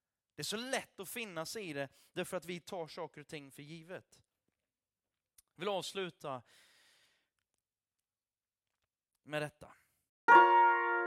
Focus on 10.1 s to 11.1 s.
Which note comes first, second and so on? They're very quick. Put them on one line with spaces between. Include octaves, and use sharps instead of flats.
A#4 C#5 F4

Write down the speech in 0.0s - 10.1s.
Det är så lätt att finna sig i det, därför att vi tar saker och ting för givet. Jag vill avsluta med detta.